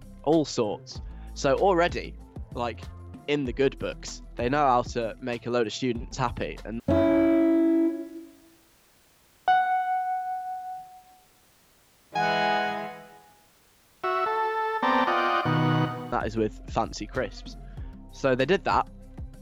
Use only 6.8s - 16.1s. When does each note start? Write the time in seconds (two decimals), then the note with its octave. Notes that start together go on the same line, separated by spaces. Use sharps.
6.88 C#4 E4
9.48 F#5
12.15 E3 G#3 F#5 G#5
14.04 F#4 E5
14.26 A4
14.83 B3 C4 D5 G5 A5 A#5
15.07 F4 D5 D#5 F#5 G5
15.46 B2 D#3 F#5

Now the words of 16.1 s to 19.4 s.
that is with fancy crisps. So they did that,